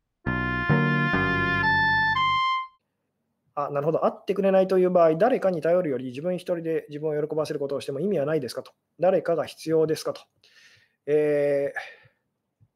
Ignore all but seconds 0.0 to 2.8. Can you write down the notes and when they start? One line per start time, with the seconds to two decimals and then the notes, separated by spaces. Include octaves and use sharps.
0.27 B1 F4
0.69 D3 F#3 A#3
1.13 G1 F#2
1.63 A5
2.16 C6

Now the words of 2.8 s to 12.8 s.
あ、なるほど、会ってくれないという場合、誰かに頼るより自分一人で自分を喜ばせることをしても意味はないですかと。誰かが必要ですかと。えー